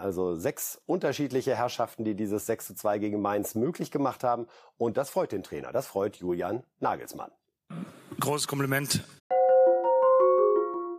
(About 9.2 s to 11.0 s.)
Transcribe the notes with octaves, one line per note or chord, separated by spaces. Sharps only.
C5 F#5
C5
F4
C5 A#5
C5 C6
F#4 C#6
G#4
F4
F4